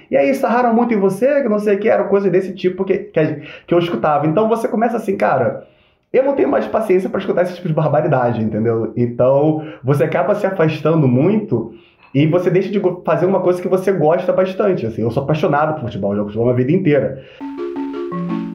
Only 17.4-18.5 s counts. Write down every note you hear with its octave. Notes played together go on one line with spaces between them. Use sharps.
C#4
F4 G#4
C#4
F4 G#4
F3
A3 C#4 E4